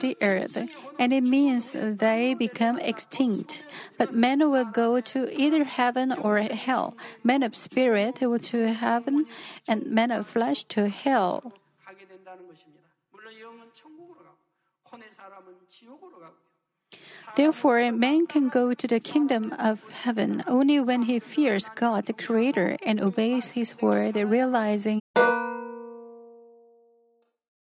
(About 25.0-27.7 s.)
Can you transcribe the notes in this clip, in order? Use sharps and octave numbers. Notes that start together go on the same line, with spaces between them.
A#3 B4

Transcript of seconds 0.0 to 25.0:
the earth, and it means they become extinct. But men will go to either heaven or hell. Men of spirit will to heaven, and men of flesh to hell. Therefore, man can go to the kingdom of heaven only when he fears God the Creator and obeys His word, realizing